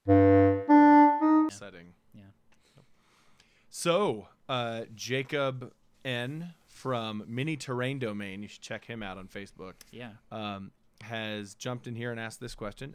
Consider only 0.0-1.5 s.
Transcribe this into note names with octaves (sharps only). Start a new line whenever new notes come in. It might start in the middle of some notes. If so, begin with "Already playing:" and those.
G2
D4
D#4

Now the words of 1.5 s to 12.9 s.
setting. Yeah. So, uh, Jacob N from Mini Terrain Domain, you should check him out on Facebook, Yeah. um, has jumped in here and asked this question.